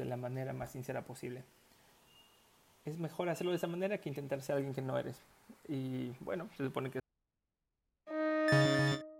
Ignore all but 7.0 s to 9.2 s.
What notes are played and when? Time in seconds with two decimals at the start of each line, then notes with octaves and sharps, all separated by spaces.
8.10 D#4
8.48 C#3 A6